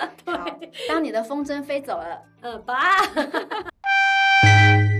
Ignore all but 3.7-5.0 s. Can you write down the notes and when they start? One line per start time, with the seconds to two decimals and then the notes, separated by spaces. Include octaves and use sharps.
3.87 G5
4.43 G#2 B6